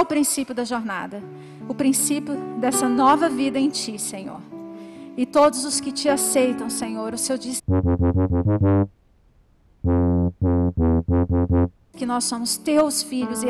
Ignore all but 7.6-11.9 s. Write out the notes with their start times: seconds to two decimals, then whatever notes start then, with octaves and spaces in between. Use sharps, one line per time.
7.68 F#2
7.83 F2
7.99 F2
8.14 F#2
8.30 F2
8.45 G#2
8.61 G2
9.84 F2
10.42 F#2
10.47 F2
10.77 E2
11.08 F2
11.30 F2
11.50 F2